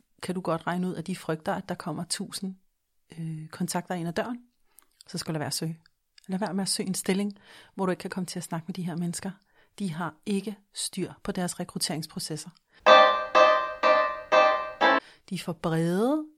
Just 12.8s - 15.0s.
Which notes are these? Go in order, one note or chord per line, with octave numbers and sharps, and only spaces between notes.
D4 G4 C5 D#5
D4 G4 C5 D#5
D4 G4 C5 D#5
D4 G4 C5 D#5
C#4 E4 A4 C5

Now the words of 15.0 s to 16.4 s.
De er for brede,